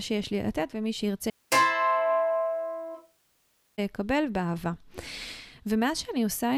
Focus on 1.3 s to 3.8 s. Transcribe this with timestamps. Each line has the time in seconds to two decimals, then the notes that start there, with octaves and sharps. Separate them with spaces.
1.52 E4 C5 A5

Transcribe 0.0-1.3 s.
שיש לי לתת, ומי שירצה